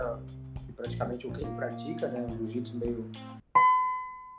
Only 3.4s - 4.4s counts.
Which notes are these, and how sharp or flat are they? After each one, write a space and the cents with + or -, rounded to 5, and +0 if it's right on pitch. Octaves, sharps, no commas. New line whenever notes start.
B5 +45